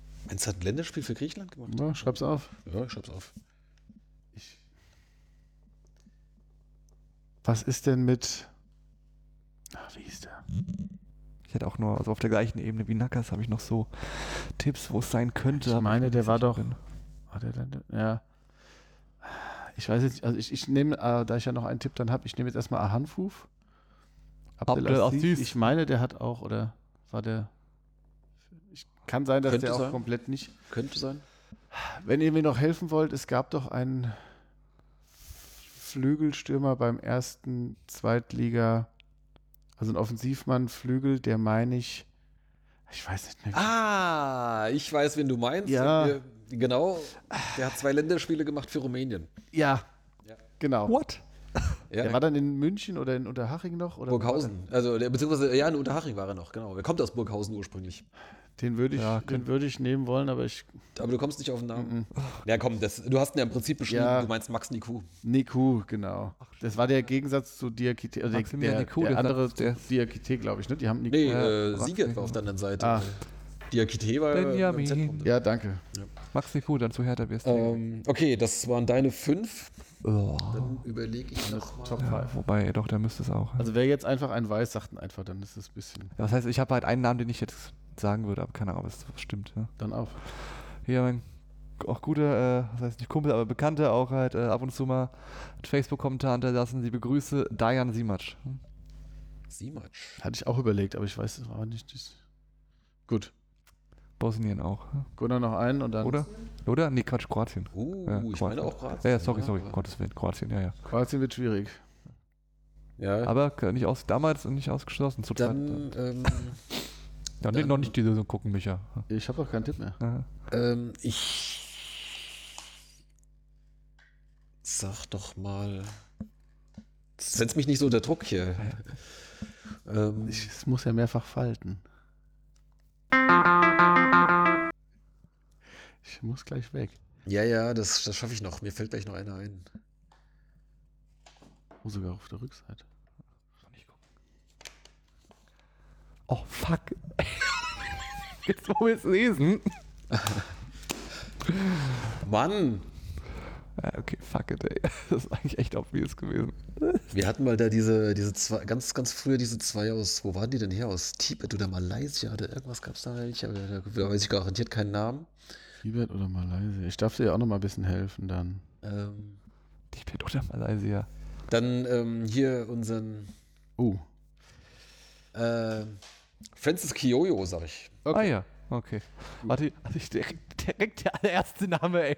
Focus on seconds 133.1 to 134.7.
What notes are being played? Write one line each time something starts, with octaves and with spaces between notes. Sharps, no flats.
C4
F3
F3
E4
F3
C4
F3
F3
E4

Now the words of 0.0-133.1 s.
Meinst du, hat ein Länderspiel für Griechenland gemacht? Ja, schreib's auf. Ja, ich schreib's auf. Ich. Was ist denn mit. Ach, wie hieß der? Ich hätte auch nur, also auf der gleichen Ebene wie Nakas, habe ich noch so Tipps, wo es sein könnte. Ich meine, der war doch- drin. War der denn? Ja. Ich weiß jetzt nicht, also ich, ich nehme, äh, da ich ja noch einen Tipp dann habe, ich nehme jetzt erstmal Ahanfuf. Abdelaziz. Ich meine, der hat auch, oder war der. Ich kann sein, dass Könnte der auch sein. komplett nicht. Könnte sein. Wenn ihr mir noch helfen wollt, es gab doch einen Flügelstürmer beim ersten Zweitliga, also ein Offensivmann, Flügel, der meine ich, ich weiß nicht mehr. Ah, ich weiß, wen du meinst. Ja. Wir, genau. Der hat zwei Länderspiele gemacht für Rumänien. Ja, Ja. genau. What? Ja, Der war dann in München oder in Unterhaching noch? Oder Burghausen. Also, der, beziehungsweise, ja, in Unterhaching war er noch, genau. Er kommt aus Burghausen ursprünglich. Den würde ich, Ja, den würde ich nehmen wollen, aber ich. Aber du kommst nicht auf den Namen. Ja, komm, das, du hast ihn ja im Prinzip beschrieben. Ja. Du meinst Max Niku. Niku, genau. Das war der Gegensatz zu Diakite. Oder der, der, Niku, der der andere der- Diakite, glaube ich, ne? Die haben Niku. Nee, Ja, äh, Siegert war auf der anderen Seite. Ah. Diakite war Benjamin. Zentrum. Ja, danke. Max Niku, dann zu Hertha BSC. Ähm, okay, das waren deine fünf. Oh. Dann überlege ich noch mal. Top Ja, 5. wobei, doch, der müsste es auch. Also wer jetzt einfach einen weiß, sagt einfach, dann ist es ein bisschen. Ja, was heißt, ich habe halt einen Namen, den ich jetzt sagen würde, aber keine Ahnung, ob es stimmt. Ja. Dann auf. Hier mein auch guter, äh, was heißt nicht Kumpel, aber Bekannter auch halt äh, ab und zu mal einen Facebook-Kommentar hinterlassen. Liebe Grüße, Dajan Simac. Hm? Simatsch. Hatte ich auch überlegt, aber ich weiß es aber nicht. Das Gut. Bosnien auch. hm? Gunnar noch einen und dann. Oder? Oder? Nee, Quatsch, Kroatien. Uh, Ja, ich Kroatien. meine auch Kroatien. Ja, ja, sorry, sorry, Gottes Willen, Kroatien, ja, ja. Kroatien wird schwierig. Ja, Aber nicht aus, damals nicht ausgeschlossen. Zu dann, zweit. ähm, Dann, dann- noch nicht die Lösung gucken, Micha. Ich habe doch keinen Tipp mehr. Ja. ähm, ich sag doch mal Setz mich nicht so unter Druck hier. Ähm, Ich, es muss ja mehrfach falten.